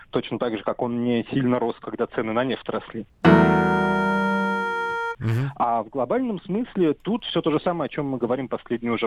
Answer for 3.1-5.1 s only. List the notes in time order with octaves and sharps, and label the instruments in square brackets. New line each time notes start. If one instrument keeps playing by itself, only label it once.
[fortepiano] E2 A3 [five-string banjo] F#3 F#4 [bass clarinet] G3 [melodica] A#4